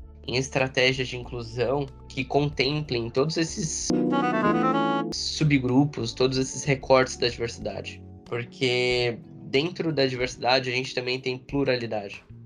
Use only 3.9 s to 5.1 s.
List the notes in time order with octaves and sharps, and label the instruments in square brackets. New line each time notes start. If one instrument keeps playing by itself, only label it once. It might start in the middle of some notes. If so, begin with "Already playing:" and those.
Already playing: [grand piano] D#3 F#3 B3 D4 F4
[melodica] C#4
B3
A3
[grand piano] E3 A3 D4 F4 [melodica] G#3
[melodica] B3
C4
C#4